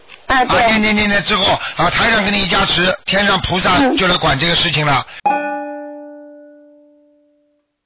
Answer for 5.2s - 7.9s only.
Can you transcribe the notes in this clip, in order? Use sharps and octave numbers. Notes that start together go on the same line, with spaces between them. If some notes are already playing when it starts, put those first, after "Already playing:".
D4 G#5